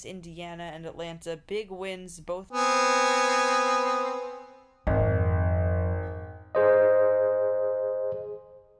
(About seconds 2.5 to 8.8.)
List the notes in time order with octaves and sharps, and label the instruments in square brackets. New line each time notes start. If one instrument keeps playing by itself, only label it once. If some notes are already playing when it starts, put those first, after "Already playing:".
[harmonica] B3 C4 G#5
[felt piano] G#1 [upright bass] F2
[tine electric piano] G#4 C5 D#5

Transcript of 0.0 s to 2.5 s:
Indiana and Atlanta, big wins, both